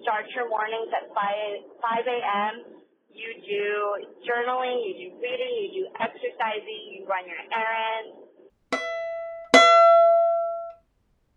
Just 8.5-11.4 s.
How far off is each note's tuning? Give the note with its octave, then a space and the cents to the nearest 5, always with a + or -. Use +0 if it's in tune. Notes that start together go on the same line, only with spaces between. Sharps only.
E5 +20
E5 +40